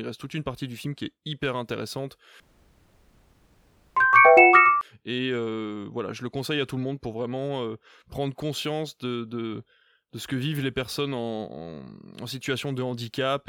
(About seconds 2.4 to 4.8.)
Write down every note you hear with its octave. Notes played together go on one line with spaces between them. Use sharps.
C6 G6
C#6 D6 G6 C#7 D7
B4 E5 G5
F4 F#5 C#7 E7
D6 D#6 F6 A#6 C#7 E7
D6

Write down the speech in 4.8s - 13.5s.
Et euh, voilà, je le conseille à tout le monde pour vraiment euh, prendre conscience de, de, de ce que vivent les personnes en, en, situation de handicap.